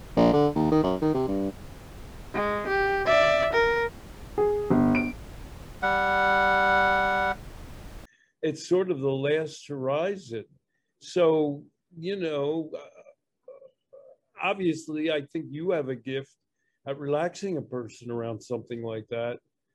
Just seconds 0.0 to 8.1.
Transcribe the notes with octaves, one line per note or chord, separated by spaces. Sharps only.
A#1
D3
D#2
D#3
F#2
D#3
C3
G2
G#3
G4
D5 E5
A#4
G#4
G1
D7
G3 F#5